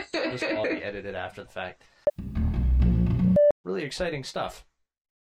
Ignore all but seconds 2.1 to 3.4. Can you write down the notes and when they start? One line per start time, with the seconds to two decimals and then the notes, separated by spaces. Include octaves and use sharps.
2.18 C2
2.35 D1 D2
2.54 B1 D3
2.80 A#2 F3
3.06 F#2 C3
3.19 F#3 A3